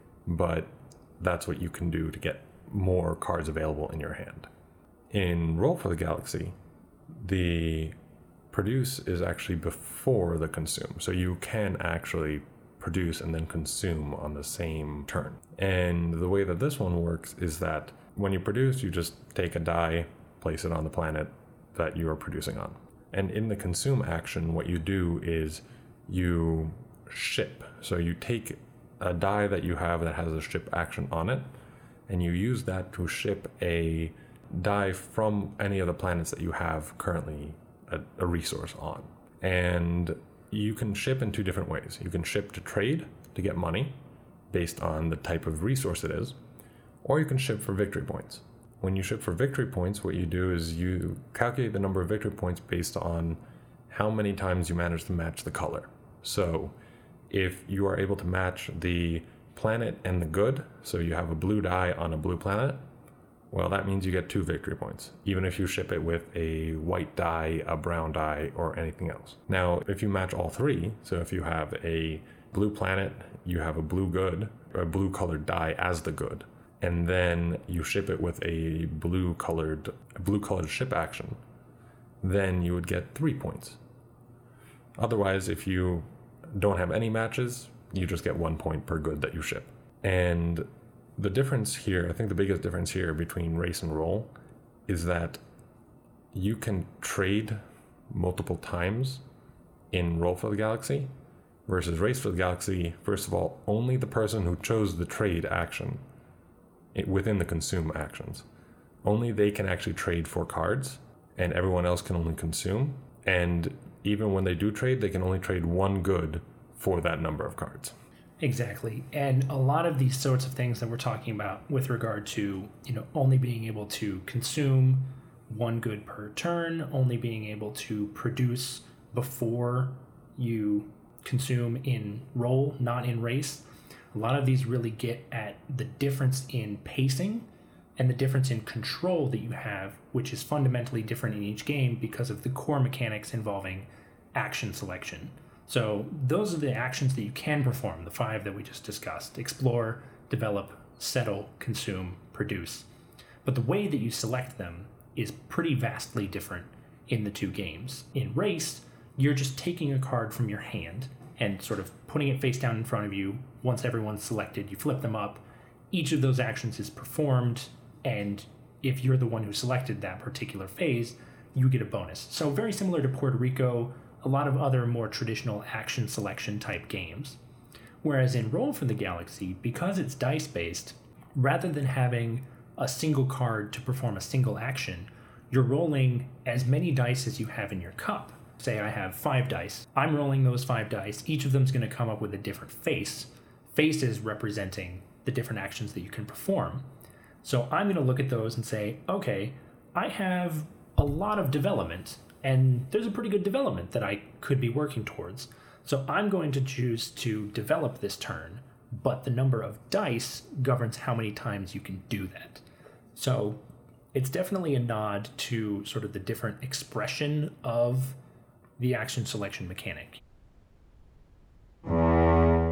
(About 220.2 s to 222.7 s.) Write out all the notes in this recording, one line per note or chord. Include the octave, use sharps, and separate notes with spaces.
E2